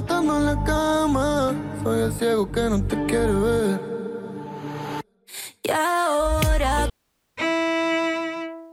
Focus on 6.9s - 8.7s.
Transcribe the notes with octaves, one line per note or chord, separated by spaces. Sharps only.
E4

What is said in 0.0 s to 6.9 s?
estando en la cama. Soy el ciego que no te quiere ver. Y ahora